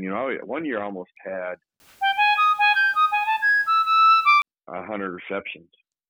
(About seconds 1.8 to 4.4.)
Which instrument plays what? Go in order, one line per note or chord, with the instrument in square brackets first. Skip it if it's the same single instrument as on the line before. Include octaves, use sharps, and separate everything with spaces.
[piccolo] G5
G#5
D#6
G#5
G6
D#6
G#5
A5
G#6
E6
E6
D6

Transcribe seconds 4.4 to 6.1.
a hundred receptions.